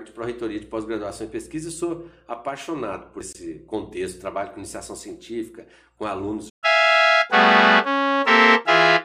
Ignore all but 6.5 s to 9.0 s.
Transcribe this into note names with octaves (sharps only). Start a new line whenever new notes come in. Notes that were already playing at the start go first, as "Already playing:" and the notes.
E5 F5 G#5
G3 A3 B3 F#4 G#4
C#4
A#3 C4 G4 A4 A#4 E5
E3 F4 G#4 E5 F5